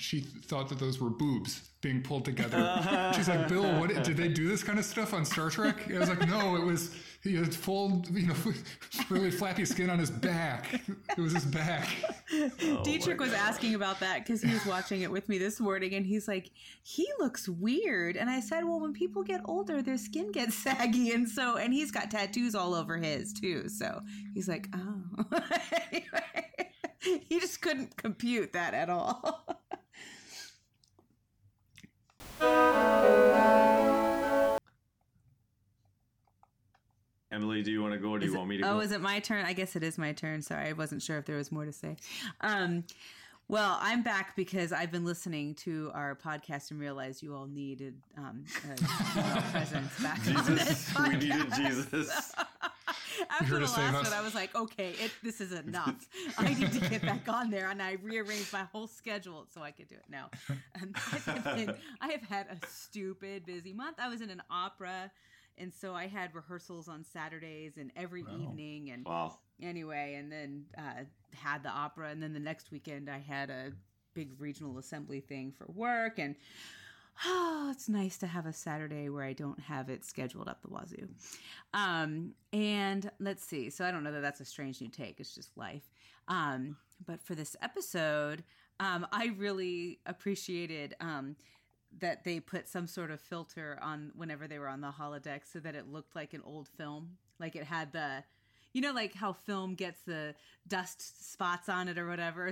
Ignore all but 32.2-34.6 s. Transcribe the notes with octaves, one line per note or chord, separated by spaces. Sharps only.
B3 D#4
A3 C#4
G#3 B3
A3 C#4
C#4 E4
A3 C#4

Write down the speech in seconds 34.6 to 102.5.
Emily, do you want to go or do you Is it- want me to oh, go? is it my turn? I guess it is my turn. Sorry, I wasn't sure if there was more to say. Um, well, I'm back because I've been listening to our podcast and realized you all needed um, a presence back on this Jesus, we needed. Jesus. After the last one, I was like, okay, it, this is enough. I need to get back on there, and I rearranged my whole schedule so I could do it now. And I've been, I have had a stupid busy month. I was in an opera, and so I had rehearsals on Saturdays and every evening, and Wow. anyway, and then uh, had the opera, and then the next weekend I had a big regional assembly thing for work, and oh, it's nice to have a Saturday where I don't have it scheduled up the wazoo. Um, and let's see, so I don't know that that's a strange new take; it's just life. Um, but for this episode, um, I really appreciated. Um, that they put some sort of filter on whenever they were on the holodeck so that it looked like an old film. Like it had the you know like how film gets the dust spots on it or whatever?